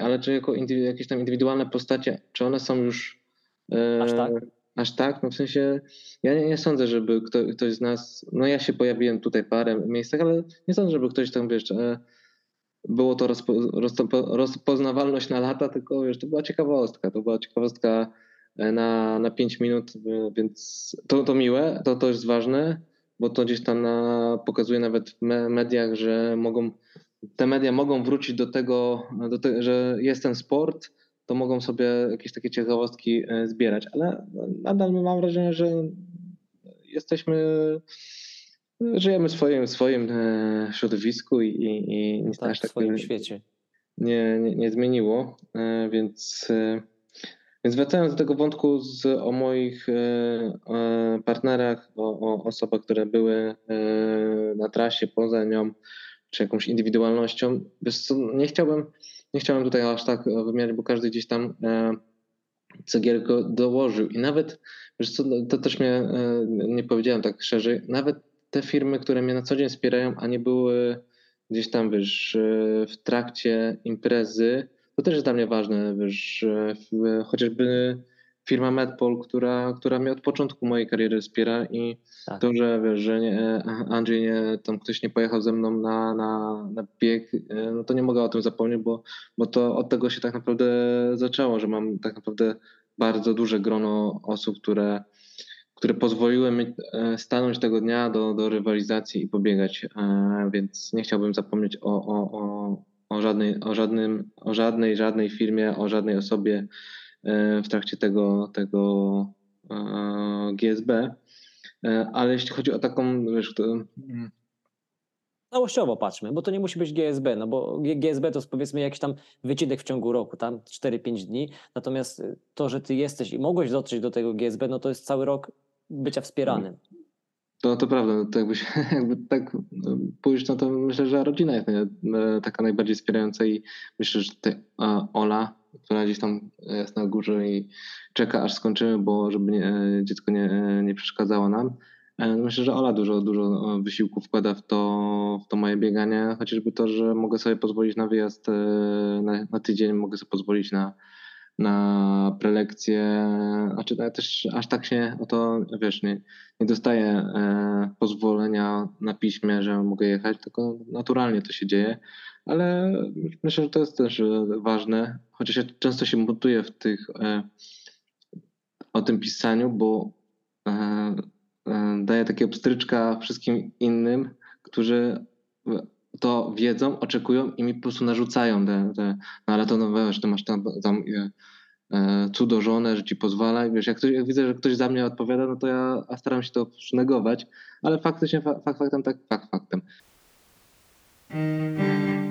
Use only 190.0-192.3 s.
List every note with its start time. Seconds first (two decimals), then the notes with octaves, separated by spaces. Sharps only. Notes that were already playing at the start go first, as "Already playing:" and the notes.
191.31 D#3
191.77 D3 G3